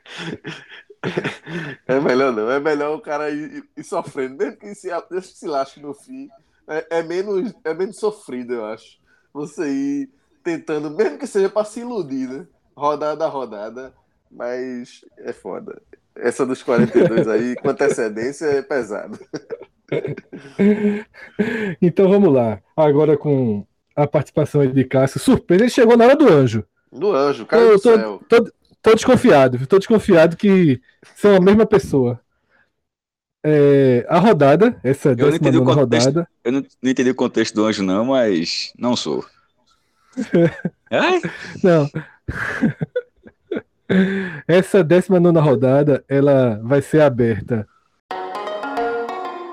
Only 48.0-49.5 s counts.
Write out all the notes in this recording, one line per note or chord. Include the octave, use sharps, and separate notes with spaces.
F#3
G#3
D#5
C#4
A#3
F#4
F4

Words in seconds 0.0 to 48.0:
É melhor não, é melhor o cara ir, ir sofrendo, mesmo que se, se lasque no fim, é, é, menos, é menos sofrido, eu acho. Você ir tentando, mesmo que seja para se iludir, né? Rodada a rodada, mas é foda. Essa dos 42 aí, com antecedência, é pesado. Então vamos lá. Agora com a participação de Cássio. Surpresa, ele chegou na hora do anjo. Do anjo, cara tô, do céu. Tô, tô, tô desconfiado, tô desconfiado que são a mesma pessoa. É, a rodada, essa eu décima não nona contexto, rodada. Eu não, não, entendi o contexto do anjo, não, mas não sou. não. Essa décima nona rodada, ela vai ser aberta